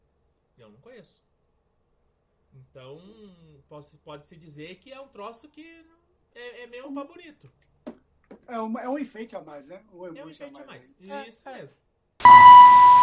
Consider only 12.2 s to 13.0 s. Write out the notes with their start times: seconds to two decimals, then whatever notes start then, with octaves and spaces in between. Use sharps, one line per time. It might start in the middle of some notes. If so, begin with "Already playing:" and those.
12.25 B5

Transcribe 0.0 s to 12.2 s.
Eu não conheço. Então, pode-se dizer que é um troço que é, é mesmo pra bonito. É, uma, é um enfeite a mais, né? Um é um enfeite a mais. A mais. Isso é, mesmo.